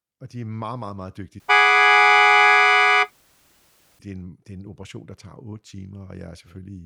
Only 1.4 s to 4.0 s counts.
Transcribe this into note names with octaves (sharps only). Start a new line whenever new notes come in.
G#4 F#5 G#5 B5 D6